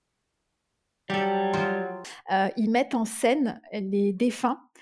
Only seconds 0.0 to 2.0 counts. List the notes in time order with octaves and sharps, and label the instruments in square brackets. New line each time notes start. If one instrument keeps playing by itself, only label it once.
[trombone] F#3 [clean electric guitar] G3 [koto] G4 A4
[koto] F3 F4 C5